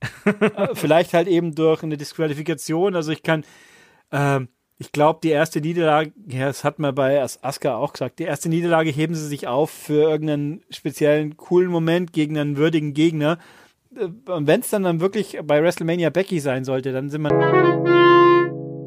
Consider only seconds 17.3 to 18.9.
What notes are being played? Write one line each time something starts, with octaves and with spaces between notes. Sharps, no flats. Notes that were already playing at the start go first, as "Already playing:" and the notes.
Already playing: C#3 E3 G#3
E4
F#4
F4
F4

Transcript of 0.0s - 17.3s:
Äh, vielleicht halt eben durch eine Disqualifikation. Also ich kann, ähm, ich glaube, die erste Niederlage, ja, das hat man bei Asuka auch gesagt, die erste Niederlage heben sie sich auf für irgendeinen speziellen coolen Moment gegen einen würdigen Gegner. Äh, und wenn es dann, dann wirklich bei WrestleMania Becky sein sollte, dann sind wir